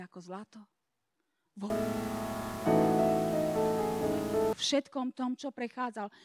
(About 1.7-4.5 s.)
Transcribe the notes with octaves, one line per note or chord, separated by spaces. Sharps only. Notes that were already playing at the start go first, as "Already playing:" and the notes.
Already playing: B1 A2 G#3 E4 E5
A1 A2 E3 A3 D#4 F#4 F#5
E4 E5
D#4 D#5
A3 A4
G#4
A1 A2 G#3 D#4 G#4
A3 A4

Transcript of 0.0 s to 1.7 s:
ako zlato. Vo